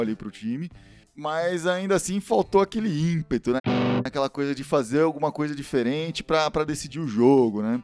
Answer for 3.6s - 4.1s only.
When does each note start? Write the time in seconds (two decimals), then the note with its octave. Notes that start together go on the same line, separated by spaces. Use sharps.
3.66 B2 G3 B3